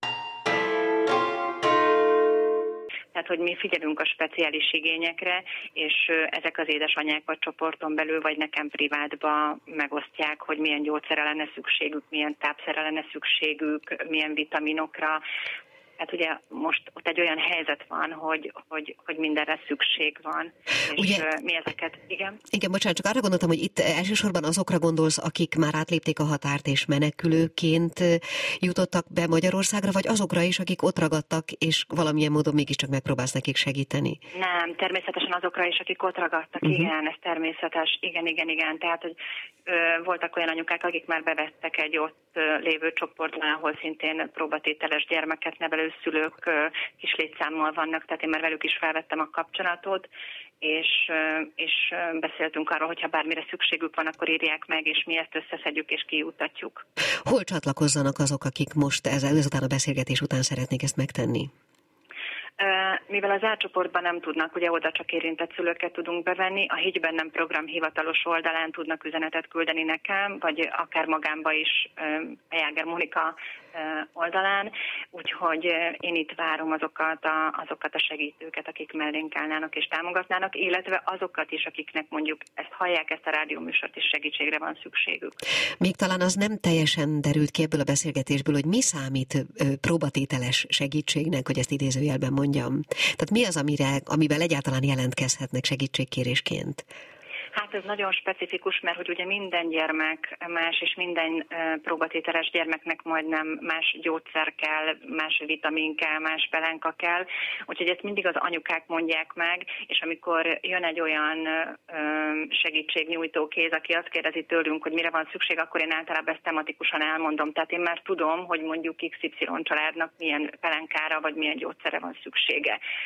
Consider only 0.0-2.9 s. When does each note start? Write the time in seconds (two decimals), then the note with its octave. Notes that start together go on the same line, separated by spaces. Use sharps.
0.03 A#5
0.46 F3 G3 A3 E4
1.07 C#4 F4 G4
1.63 A3 D#4 F4